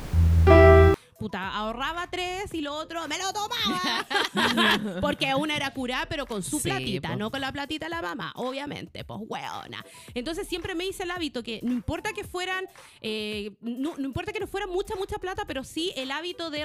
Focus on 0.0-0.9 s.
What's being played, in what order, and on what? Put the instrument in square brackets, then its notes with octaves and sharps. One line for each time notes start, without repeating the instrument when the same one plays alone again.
[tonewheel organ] E2
[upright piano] E4 G4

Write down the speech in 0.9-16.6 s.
puta, ahorraba 3 y lo otro me lo tomaba. Porque una era curar, pero con su Sí, platita, po. no con la platita de la mamá, obviamente, pues weona. Entonces siempre me hice el hábito que no importa que fueran, eh, no, no importa que no fuera mucha, mucha plata, pero sí el hábito de